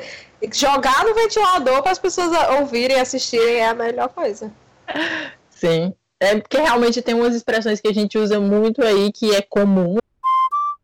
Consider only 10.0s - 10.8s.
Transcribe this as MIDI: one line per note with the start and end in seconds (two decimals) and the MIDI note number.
10.24 10.46 84
10.52 10.70 86